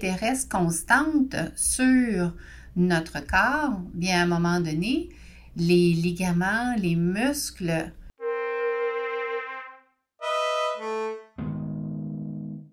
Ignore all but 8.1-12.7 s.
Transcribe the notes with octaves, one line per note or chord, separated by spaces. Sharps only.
C4 A#4
B4 D#5 E5
A3
D#3 G#3 B3